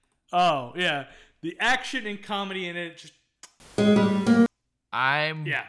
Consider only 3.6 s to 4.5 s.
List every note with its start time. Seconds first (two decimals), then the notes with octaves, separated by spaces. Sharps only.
3.78 G#3
3.96 G3
4.27 A#3